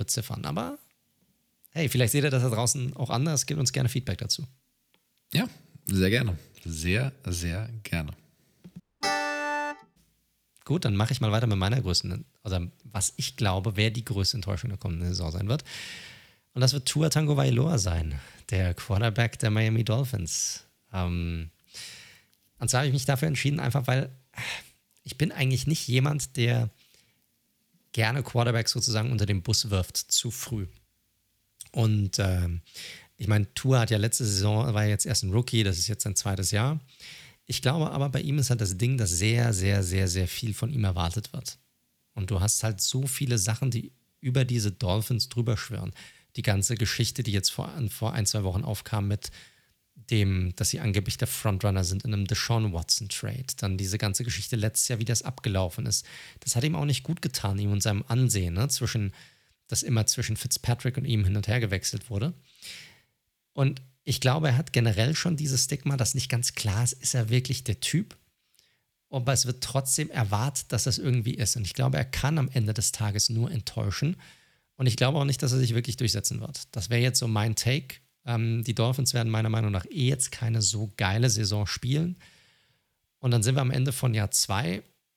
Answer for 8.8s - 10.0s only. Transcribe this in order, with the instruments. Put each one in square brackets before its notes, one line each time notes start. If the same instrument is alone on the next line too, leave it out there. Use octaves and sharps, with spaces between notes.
[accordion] D4 A5 [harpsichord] G4 A4 G5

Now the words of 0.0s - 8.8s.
beziffern. Aber hey, vielleicht seht ihr das da draußen auch anders. Gebt uns gerne Feedback dazu. Ja, sehr gerne. Sehr, sehr gerne.